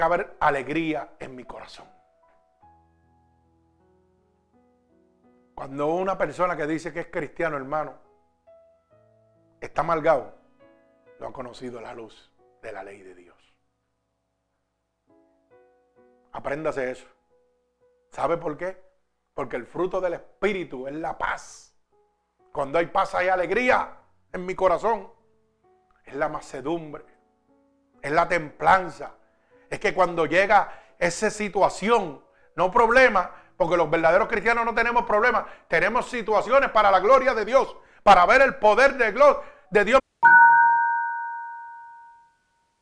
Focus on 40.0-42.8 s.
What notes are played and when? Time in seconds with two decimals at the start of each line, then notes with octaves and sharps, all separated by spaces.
40.23 A#5 F#6 G6